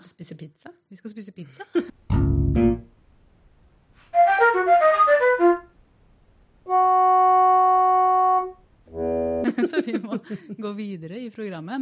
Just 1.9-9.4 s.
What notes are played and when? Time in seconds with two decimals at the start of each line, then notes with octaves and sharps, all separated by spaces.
2.10 D1 G1 C#2
2.55 A1 A#2
4.14 F5
4.27 G5
4.40 A#4
4.54 F#4
4.66 F5
4.80 D#5
4.93 D#6
5.07 D5
5.20 B4
5.39 F4
6.66 F#4
8.88 E2